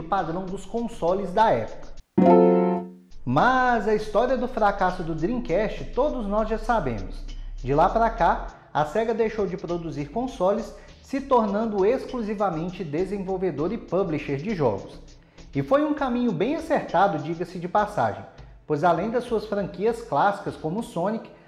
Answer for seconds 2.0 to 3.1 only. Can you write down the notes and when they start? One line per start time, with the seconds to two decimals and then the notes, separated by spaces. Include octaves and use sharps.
2.18 F#3
2.22 C4
2.26 F4
2.30 A4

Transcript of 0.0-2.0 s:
padrão dos consoles da época.